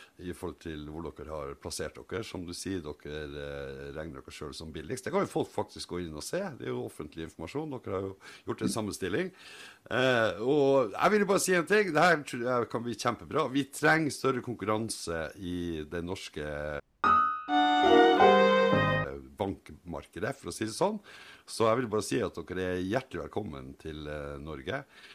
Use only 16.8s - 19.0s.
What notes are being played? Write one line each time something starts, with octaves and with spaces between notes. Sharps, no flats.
D#6 E6 F#6
D4 F#5
E4 F#4 A#4 F5
G3 G4 G#4 A#4 C5 F#5
G#1 D#5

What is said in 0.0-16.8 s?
i forhold til hvor dere har plassert dere. Som du sier, dere eh, regner dere sjøl som billigst. Det kan jo folk faktisk gå inn og se. Det er jo offentlig informasjon. Dere har jo gjort en sammenstilling. Eh, og jeg vil bare si en ting. Det kan bli kjempebra. Vi trenger større konkurranse i det norske